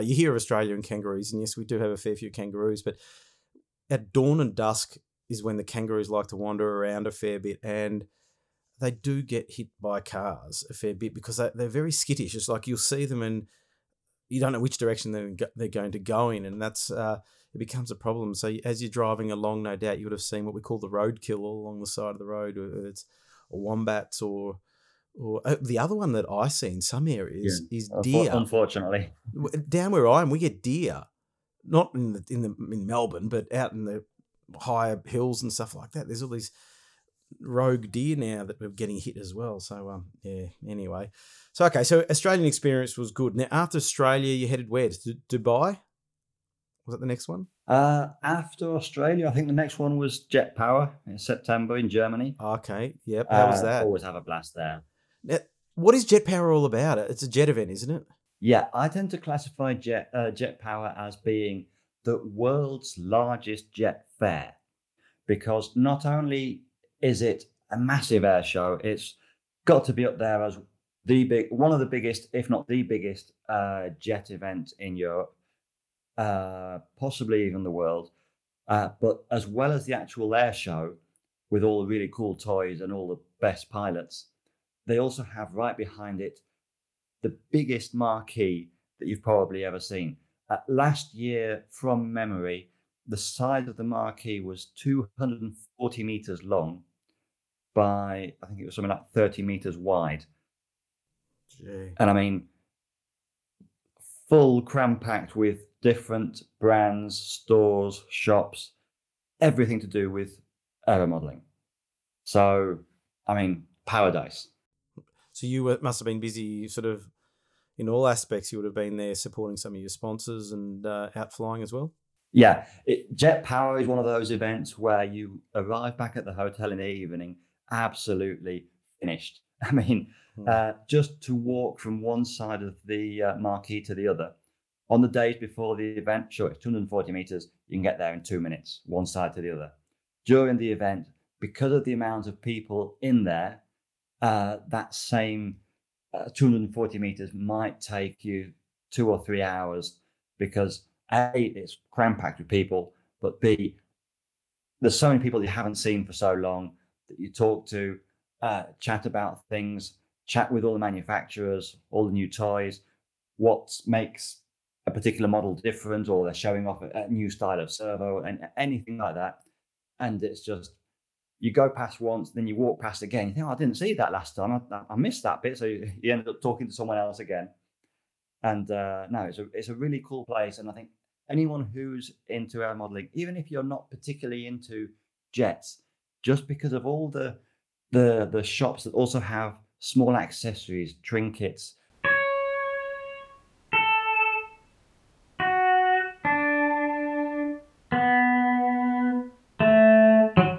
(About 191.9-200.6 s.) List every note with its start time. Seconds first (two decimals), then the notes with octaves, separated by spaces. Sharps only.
192.05 C#5
193.73 A4
195.40 F#4
196.25 D4
197.92 B3
199.60 A3
200.37 F#3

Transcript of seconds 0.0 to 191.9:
You hear of Australia and kangaroos, and yes, we do have a fair few kangaroos, but at dawn and dusk is when the kangaroos like to wander around a fair bit, and they do get hit by cars a fair bit because they, they're very skittish. It's like you'll see them and you don't know which direction they're, they're going to go in, and that's uh, it becomes a problem. So as you're driving along, no doubt you would have seen what we call the roadkill all along the side of the road. It's wombats or or uh, the other one that I see in some areas yeah. is deer. Unfortunately, down where I am, we get deer, not in the in the in Melbourne, but out in the higher hills and stuff like that. There's all these rogue deer now that we're getting hit as well. So um, yeah. Anyway, so okay, so Australian experience was good. Now after Australia, you headed where to Dubai? Was that the next one? Uh, after Australia, I think the next one was Jet Power in September in Germany. Okay, yep. How uh, was that? Always have a blast there. Now, what is Jet Power all about? It's a jet event, isn't it? Yeah, I tend to classify Jet uh, Jet Power as being the world's largest jet fair because not only is it a massive air show, it's got to be up there as the big one of the biggest, if not the biggest, uh, jet event in Europe, uh, possibly even the world. Uh, but as well as the actual air show, with all the really cool toys and all the best pilots, they also have right behind it the biggest marquee that you've probably ever seen. Uh, last year, from memory, the size of the marquee was 240 meters long by, I think it was something like 30 meters wide. Gee. And I mean, full cram packed with different brands, stores, shops, everything to do with aero modeling. So, I mean, paradise. So you were, must have been busy, sort of, in all aspects. You would have been there supporting some of your sponsors and uh, out flying as well. Yeah, it, Jet Power is one of those events where you arrive back at the hotel in the evening, absolutely finished. I mean, hmm. uh, just to walk from one side of the uh, marquee to the other. On the days before the event, sure, it's 240 meters. You can get there in two minutes, one side to the other. During the event, because of the amount of people in there, uh, that same uh, 240 meters might take you two or three hours because A, it's cram packed with people, but B, there's so many people you haven't seen for so long that you talk to, uh, chat about things, chat with all the manufacturers, all the new toys, what makes a particular model different, or they're showing off a, a new style of servo and anything like that. And it's just you go past once, then you walk past again. You think, oh, I didn't see that last time. I, I missed that bit. So you, you ended up talking to someone else again. And uh, no, it's a, it's a really cool place. And I think anyone who's into air modeling, even if you're not particularly into jets, just because of all the the the shops that also have small accessories, trinkets.